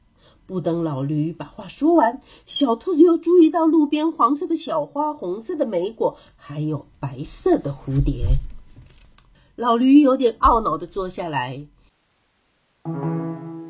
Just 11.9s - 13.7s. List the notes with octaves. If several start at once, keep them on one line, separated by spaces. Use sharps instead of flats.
E3
C#3
E3